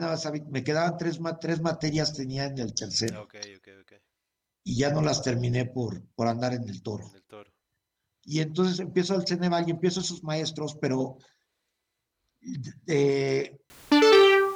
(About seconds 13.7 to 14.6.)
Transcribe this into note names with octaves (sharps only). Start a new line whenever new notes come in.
D4
A4
G4